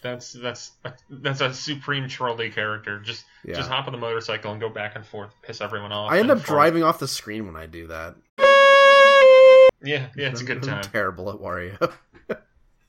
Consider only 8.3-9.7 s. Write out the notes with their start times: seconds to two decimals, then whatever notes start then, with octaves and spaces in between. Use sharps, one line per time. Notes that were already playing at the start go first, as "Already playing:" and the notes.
8.40 C#5
9.21 C5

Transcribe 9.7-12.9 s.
Yeah, yeah, it's a good I'm time. terrible at Wario.